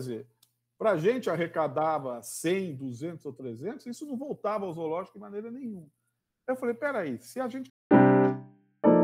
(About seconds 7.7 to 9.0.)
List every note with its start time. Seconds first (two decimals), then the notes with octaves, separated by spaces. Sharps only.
7.91 C3 G3 D4 G4
8.84 F3 A#3 D#4 A4 D5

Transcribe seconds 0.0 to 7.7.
dizer, para a gente arrecadava 100, 200 ou 300, isso não voltava ao zoológico de maneira nenhuma. Eu falei, peraí, se a gente